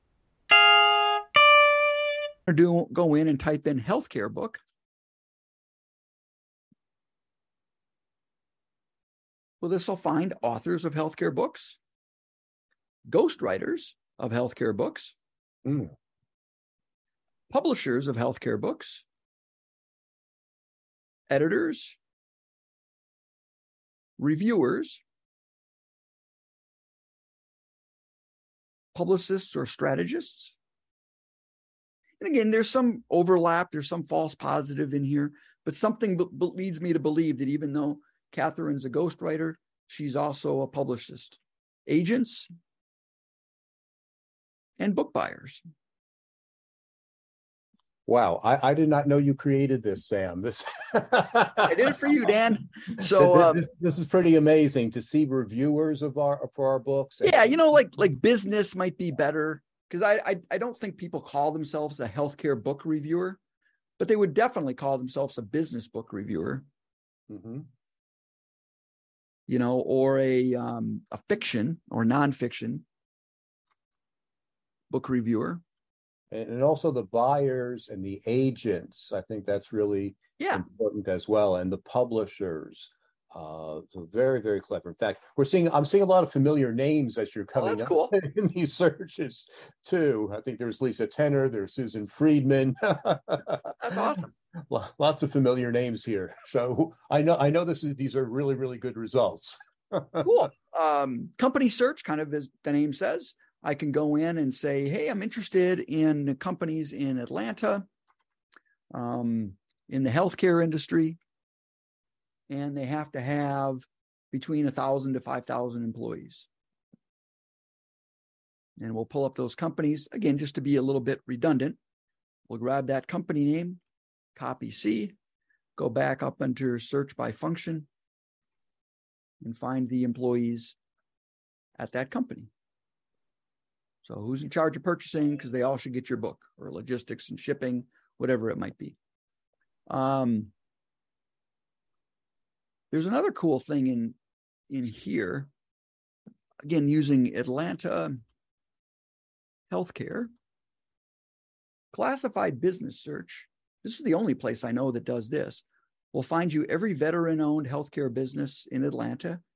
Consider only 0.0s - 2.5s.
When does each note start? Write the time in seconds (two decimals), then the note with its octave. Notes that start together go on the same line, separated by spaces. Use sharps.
0.51 G#4 F5
1.36 D5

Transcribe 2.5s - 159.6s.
to do go in and type in healthcare book, well, this will find authors of healthcare books, ghostwriters of healthcare books, mm. publishers of healthcare books, editors, reviewers, publicists or strategists. And again, there's some overlap, there's some false positive in here, but something b- leads me to believe that even though Catherine's a ghostwriter, she's also a publicist. Agents and book buyers. Wow, I, I, did not know you created this, Sam. This I did it for you, Dan. So um, this, this, is pretty amazing to see reviewers of our for our books. Yeah, you know, like like business might be better because I, I I don't think people call themselves a healthcare book reviewer, but they would definitely call themselves a business book reviewer. Mm-hmm. You know, or a um, a fiction or nonfiction book reviewer and also the buyers and the agents. I think that's really yeah. important as well, and the publishers. Uh, so very, very clever. In fact, we're seeing I'm seeing a lot of familiar names as you're oh, coming oh, up cool. in these searches too. I think there's Lisa Tener, there's Susan Friedmann. that's awesome. Lots of familiar names here. So I know I know this is these are really, really good results. cool. Um, company search, kind of as the name says. I can go in and say, hey, I'm interested in companies in Atlanta, um, in the healthcare industry, and they have to have between thousand to five thousand employees. And we'll pull up those companies again, just to be a little bit redundant. We'll grab that company name, copy C, go back up under search by function, and find the employees at that company. So who's in charge of purchasing? Because they all should get your book or logistics and shipping, whatever it might be. Um, there's another cool thing in in here. Again, using Atlanta healthcare, classified business search. This is the only place I know that does this. Will find you every veteran owned healthcare business in Atlanta,